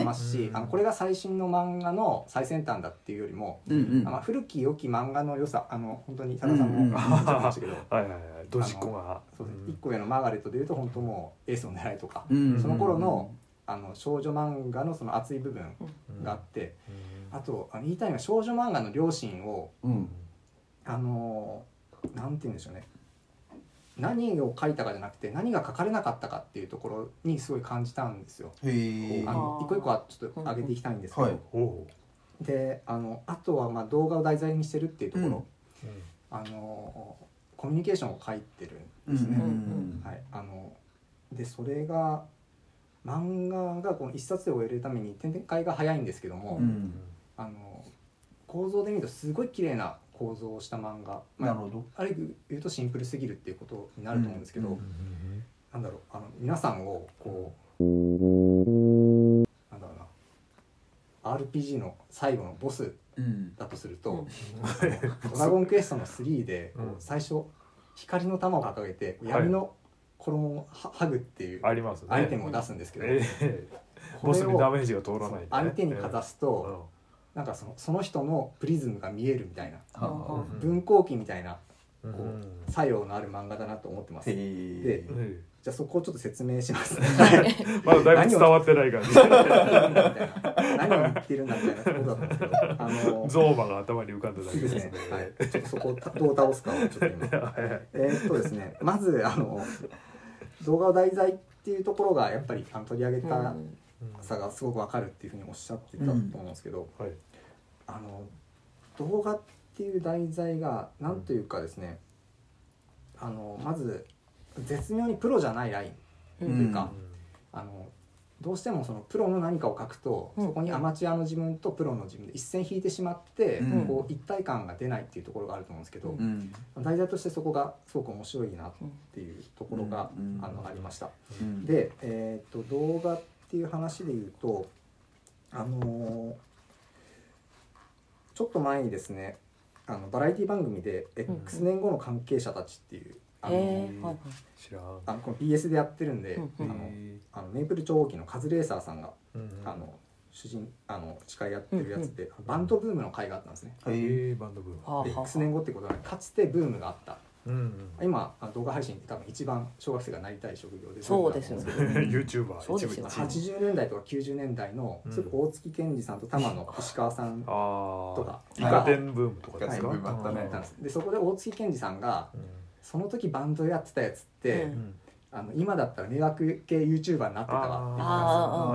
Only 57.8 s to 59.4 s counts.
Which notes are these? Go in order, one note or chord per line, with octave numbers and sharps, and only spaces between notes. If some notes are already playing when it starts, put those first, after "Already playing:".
Already playing: F2
F#2
A#2